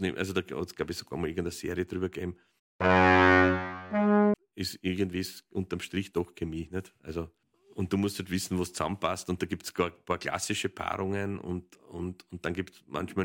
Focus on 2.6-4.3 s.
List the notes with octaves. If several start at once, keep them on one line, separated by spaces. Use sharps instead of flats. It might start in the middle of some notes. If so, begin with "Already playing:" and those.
F#2
G#3